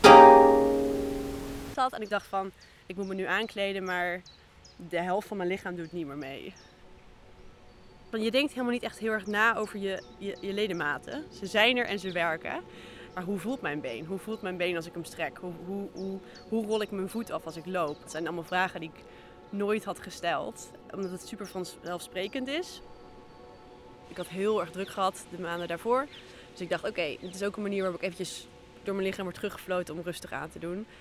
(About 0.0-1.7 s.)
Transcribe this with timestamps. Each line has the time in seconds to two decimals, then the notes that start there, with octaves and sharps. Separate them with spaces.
0.04 A#3 C#4 D#4 G4 G#4 A#4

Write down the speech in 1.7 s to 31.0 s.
zat en ik dacht van, ik moet me nu aankleden, maar de helft van mijn lichaam doet niet meer mee. Je denkt helemaal niet echt heel erg na over je, je, je ledematen. Ze zijn er en ze werken. Maar hoe voelt mijn been? Hoe voelt mijn been als ik hem strek? Hoe, hoe, hoe, rol ik mijn voet af als ik loop? Dat zijn allemaal vragen die ik nooit had gesteld, omdat het super vanzelfsprekend is. Ik had heel erg druk gehad de maanden daarvoor. Dus ik dacht, oké, dit is ook een manier waarop ik eventjes door mijn lichaam wordt teruggefloten om rustig aan te doen.